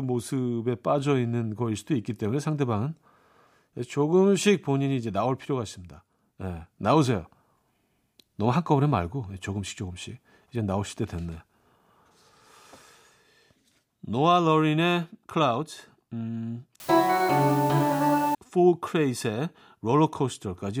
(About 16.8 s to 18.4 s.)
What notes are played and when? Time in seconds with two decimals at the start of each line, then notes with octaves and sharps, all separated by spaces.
16.89 F#3 E4
17.09 F#4
17.20 F#4
17.29 C#3 D4
17.49 D4
17.70 D3 E4
17.79 D4
17.89 C#4
18.00 D4
18.11 D4